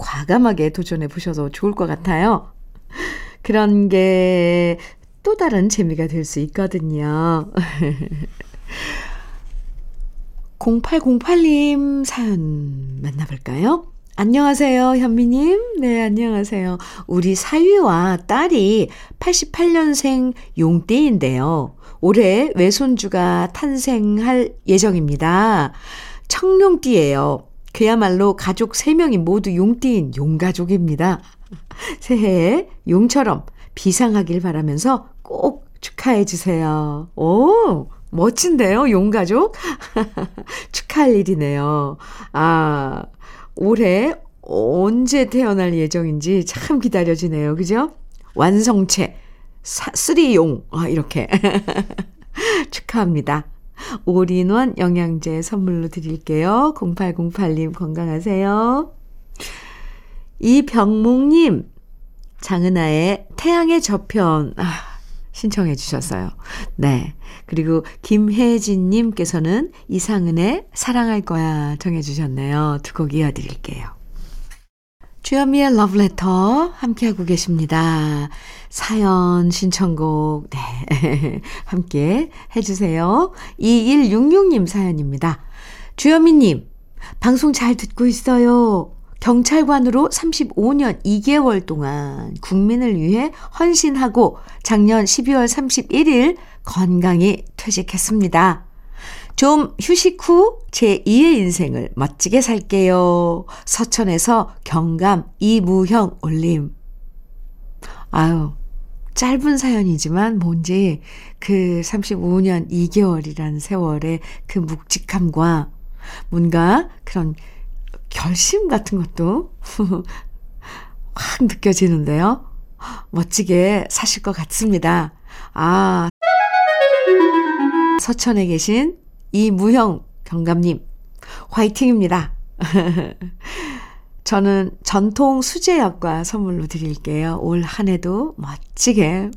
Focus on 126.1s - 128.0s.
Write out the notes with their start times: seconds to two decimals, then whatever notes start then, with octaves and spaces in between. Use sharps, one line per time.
126.22 E5
126.27 F#5
126.40 G#5
126.53 F#5
126.67 D#5
126.80 C#5
126.93 C5
127.07 F#4
127.20 E4
127.33 E4
127.46 D#4
127.59 C#4
127.72 E4